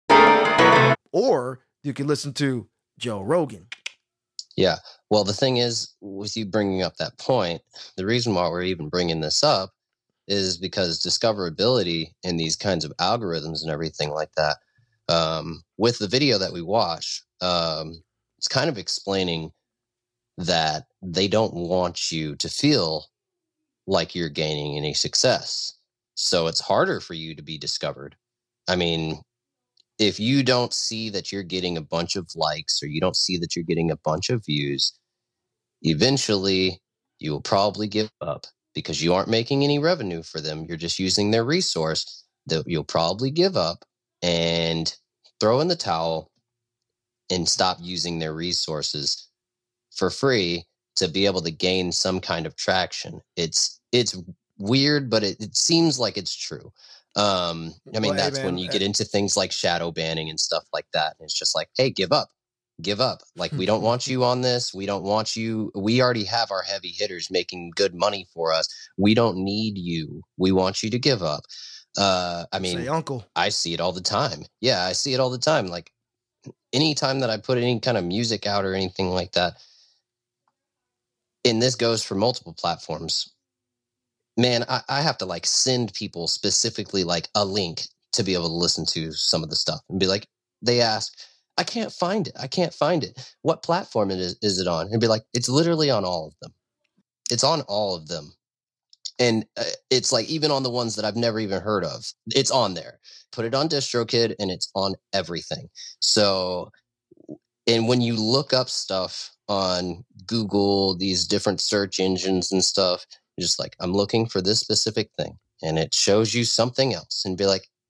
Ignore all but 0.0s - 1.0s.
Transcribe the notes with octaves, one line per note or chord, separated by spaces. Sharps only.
A3 A#3 C4 D4 G#4 A#4
D5
G#3
B2 F#3 E4 A4 B4
C3 A3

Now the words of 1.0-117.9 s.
or you can listen to Joe Rogan. Yeah. Well, the thing is, with you bringing up that point, the reason why we're even bringing this up is because discoverability in these kinds of algorithms and everything like that, um, with the video that we watch, um, it's kind of explaining that they don't want you to feel like you're gaining any success. So it's harder for you to be discovered. I mean, if you don't see that you're getting a bunch of likes or you don't see that you're getting a bunch of views, eventually you will probably give up because you aren't making any revenue for them. You're just using their resource that you'll probably give up and throw in the towel and stop using their resources for free to be able to gain some kind of traction. It's it's weird, but it, it seems like it's true. Um, I mean, Well, hey, that's when you uh, get into things like shadow banning and stuff like that. And it's just like, hey, give up, give up. Like, we don't want you on this. We don't want you. We already have our heavy hitters making good money for us. We don't need you. We want you to give up. Uh, I mean, Say, Uncle. I see it all the time. Yeah, I see it all the time. Like anytime that I put any kind of music out or anything like that, and this goes for multiple platforms, man, I, I have to like send people specifically like a link to be able to listen to some of the stuff and be like, they ask, I can't find it. I can't find it. What platform it is, is it on? And be like, it's literally on all of them. It's on all of them. And uh, it's like even on the ones that I've never even heard of, it's on there. Put it on DistroKid and it's on everything. So, and when you look up stuff on Google, these different search engines and stuff, you're just like, I'm looking for this specific thing. And it shows you something else and be like,